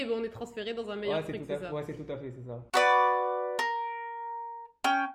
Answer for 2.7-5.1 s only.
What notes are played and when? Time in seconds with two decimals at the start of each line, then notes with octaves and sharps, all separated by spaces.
2.74 F#4 B4 D5
3.59 A#4
4.84 C#4 G5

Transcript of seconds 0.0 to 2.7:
ben, on est transféré dans un meilleur ouais, truc, c'est ça Ouais, c'est tout à fait, c'est ça.